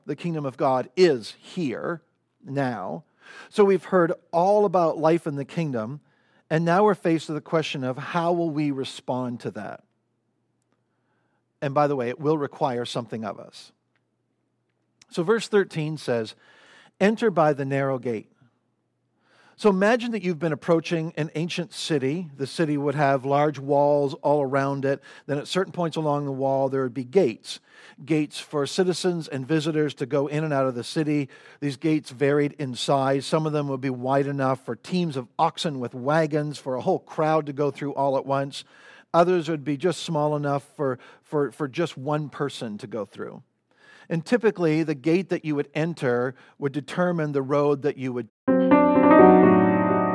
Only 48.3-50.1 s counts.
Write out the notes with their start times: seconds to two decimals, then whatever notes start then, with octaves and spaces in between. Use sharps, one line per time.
48.48 F#3 C4
48.71 D4
48.95 F#3 C4
49.03 D4
49.11 D#4
49.19 F#3 F#4
49.43 A2 F#3 F#4
49.90 F#3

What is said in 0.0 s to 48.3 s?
The kingdom of God is here now. So we've heard all about life in the kingdom, and now we're faced with the question of how will we respond to that? And by the way, it will require something of us. So, verse 13 says, Enter by the narrow gate. So imagine that you've been approaching an ancient city. The city would have large walls all around it. Then at certain points along the wall, there would be gates. Gates for citizens and visitors to go in and out of the city. These gates varied in size. Some of them would be wide enough for teams of oxen with wagons for a whole crowd to go through all at once. Others would be just small enough for, for, for just one person to go through. And typically, the gate that you would enter would determine the road that you would